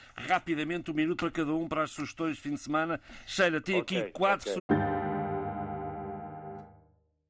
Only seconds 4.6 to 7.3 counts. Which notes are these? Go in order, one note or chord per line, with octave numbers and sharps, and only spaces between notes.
G1 D#2 G#2 G3 G6 A6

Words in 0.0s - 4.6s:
rapidamente um minuto para cada um para as sugestões de fim de semana. Sheila, tem okay, aqui quatro,